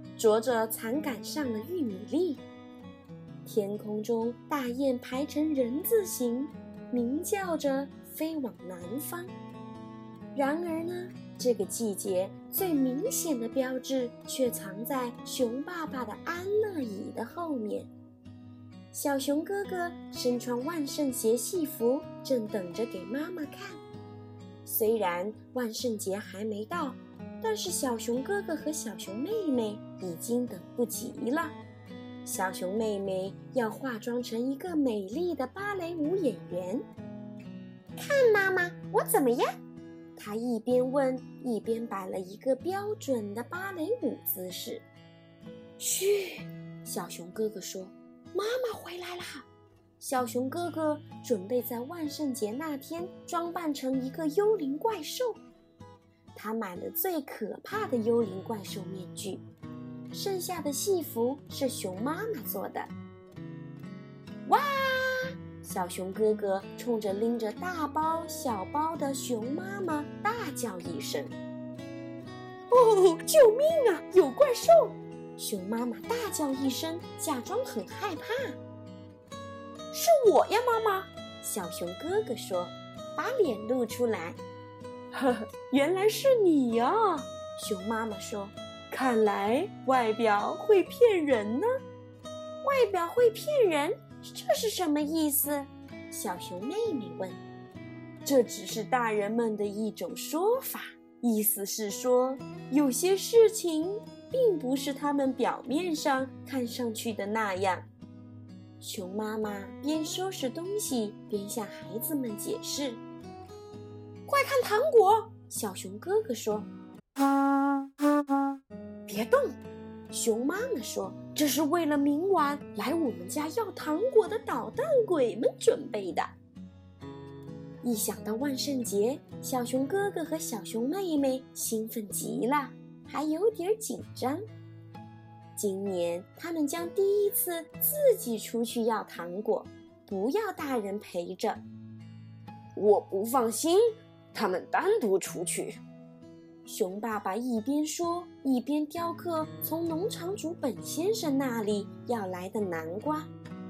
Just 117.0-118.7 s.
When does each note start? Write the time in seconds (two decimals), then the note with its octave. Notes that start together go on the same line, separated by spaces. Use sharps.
117.18 C#4
118.00 D4
118.28 C#4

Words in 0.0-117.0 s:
啄着残杆上的玉米粒。天空中大雁排成人字形，鸣叫着飞往南方。然而呢？这个季节最明显的标志却藏在熊爸爸的安乐椅的后面。小熊哥哥身穿万圣节戏服，正等着给妈妈看。虽然万圣节还没到，但是小熊哥哥和小熊妹妹已经等不及了。小熊妹妹要化妆成一个美丽的芭蕾舞演员。看妈妈，我怎么样？她一边问，一边摆了一个标准的芭蕾舞姿势。嘘，小熊哥哥说：“妈妈回来啦。”小熊哥哥准备在万圣节那天装扮成一个幽灵怪兽。他买了最可怕的幽灵怪兽面具，剩下的戏服是熊妈妈做的。哇！小熊哥哥冲着拎着大包小包的熊妈妈大叫一声：“哦，救命啊！有怪兽！”熊妈妈大叫一声，假装很害怕。“是我呀，妈妈！”小熊哥哥说，把脸露出来。“呵呵，原来是你呀！”熊妈妈说，“看来外表会骗人呢。外表会骗人。”这是什么意思？小熊妹妹问。这只是大人们的一种说法，意思是说，有些事情并不是他们表面上看上去的那样。熊妈妈边收拾东西边向孩子们解释：“快看糖果！”小熊哥哥说